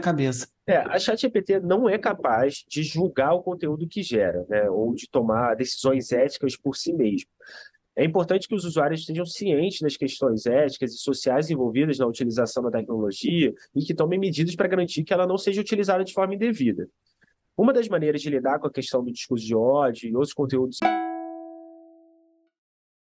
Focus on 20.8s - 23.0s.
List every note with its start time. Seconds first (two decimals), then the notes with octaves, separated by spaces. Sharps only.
20.82 E4 F#5